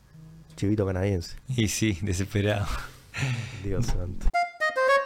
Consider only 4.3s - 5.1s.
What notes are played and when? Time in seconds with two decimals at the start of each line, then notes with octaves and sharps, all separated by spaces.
4.34 F5
4.61 D#5
4.76 C5
4.88 C#5